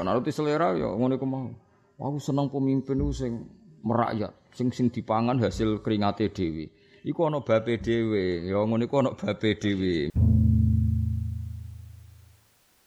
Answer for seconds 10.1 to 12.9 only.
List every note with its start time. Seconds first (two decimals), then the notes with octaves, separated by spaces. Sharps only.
10.15 E2 A2 C3 A3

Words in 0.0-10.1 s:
Nuruti selera ya ngono iku mau. Aku seneng pemimpin ku sing merakyat, sing sing dipangan hasil keringate dhewe. Iku ana babe dhewe, ya ngono iku ana babe dhewe.